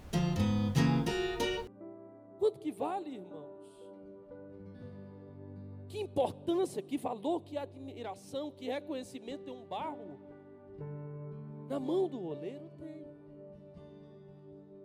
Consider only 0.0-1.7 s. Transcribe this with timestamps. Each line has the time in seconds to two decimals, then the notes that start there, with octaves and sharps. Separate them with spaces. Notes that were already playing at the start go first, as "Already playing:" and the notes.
0.13 D2 F3 F4
0.36 G#2 B3
0.75 C#3 E3 G3 A#3 F4 G#4
1.06 F4 F#4 G#4 A#4
1.40 F#4 A#4 D5